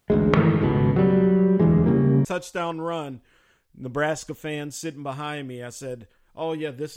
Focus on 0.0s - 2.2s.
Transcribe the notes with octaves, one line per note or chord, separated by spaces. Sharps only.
A1 D2 G#3
G2 D#3 E3 A3
G#1 C#2 B2
F#3 G3
E1 D2 E3 G#3
C#3 G3 A#3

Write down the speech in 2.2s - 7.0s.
touchdown run Nebraska fans sitting behind me, I said, "Oh yeah, this